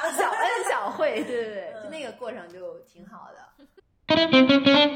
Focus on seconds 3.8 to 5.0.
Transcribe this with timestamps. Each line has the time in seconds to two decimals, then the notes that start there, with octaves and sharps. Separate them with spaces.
4.10 D#4
4.17 E4
4.33 C4
4.49 C#4
4.66 C#4
4.74 D4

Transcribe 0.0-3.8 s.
小恩小惠， 对对对，就那个过程就挺好的，